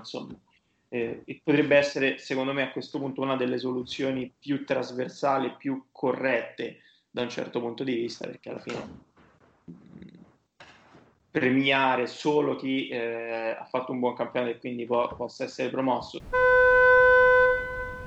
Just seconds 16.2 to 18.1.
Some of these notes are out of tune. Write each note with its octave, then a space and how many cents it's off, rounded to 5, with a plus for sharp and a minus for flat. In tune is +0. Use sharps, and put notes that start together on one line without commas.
B4 +35